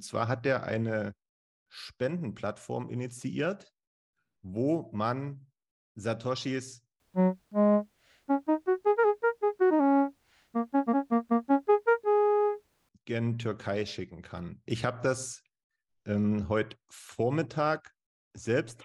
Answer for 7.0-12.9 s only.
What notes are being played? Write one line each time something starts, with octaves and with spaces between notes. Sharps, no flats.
F#3
G#3
C#4
D#4
F#4
G#4
A#4
G#4
A#4
G#4
F#4
D#4
C#4
A#3
C#4
A#3
C#4
A#3
A#3
C#4
G#4
A#4
G#4